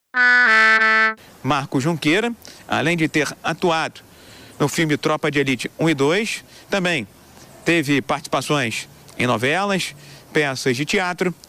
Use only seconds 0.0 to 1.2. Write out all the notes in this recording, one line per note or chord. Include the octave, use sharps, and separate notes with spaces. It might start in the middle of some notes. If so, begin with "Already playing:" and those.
B3
A3
A3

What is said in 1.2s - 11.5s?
Marco Junqueira, além de ter atuado no filme Tropa de Elite 1 e 2, também teve participações em novelas, peças de teatro